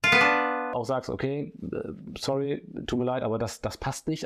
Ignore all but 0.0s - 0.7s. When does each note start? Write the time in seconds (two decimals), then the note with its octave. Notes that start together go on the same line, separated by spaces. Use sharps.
0.04 F4
0.12 B3
0.21 D4